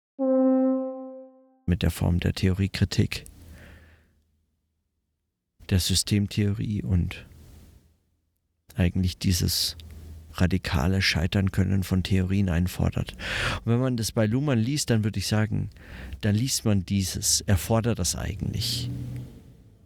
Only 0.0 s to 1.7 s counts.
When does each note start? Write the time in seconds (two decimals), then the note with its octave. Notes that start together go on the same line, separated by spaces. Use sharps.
0.20 C4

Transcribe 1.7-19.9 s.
mit der Form der Theoriekritik, der Systemtheorie und eigentlich dieses radikale Scheitern können von Theorien einfordert. Und wenn man das bei Luhmann liest, dann würde ich sagen, dann liest man dieses, er fordert das eigentlich.